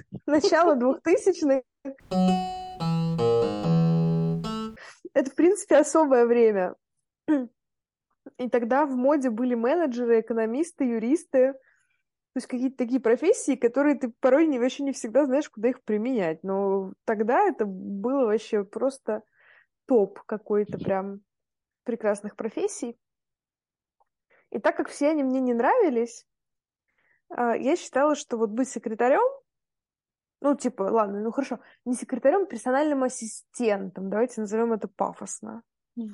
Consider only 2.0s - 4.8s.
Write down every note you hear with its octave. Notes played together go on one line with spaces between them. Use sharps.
F#3
F#4
E3
A#2
G#2
E2
A3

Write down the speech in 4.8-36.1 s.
это, в принципе, особое время. И тогда в моде были менеджеры, экономисты, юристы, то есть какие-то такие профессии, которые ты порой не, вообще не всегда знаешь, куда их применять. Но тогда это было вообще просто топ какой-то прям прекрасных профессий. И так как все они мне не нравились, а, я считала, что вот быть секретарем, ну, типа, ладно, ну хорошо, не секретарем, персональным ассистентом, давайте назовем это пафосно.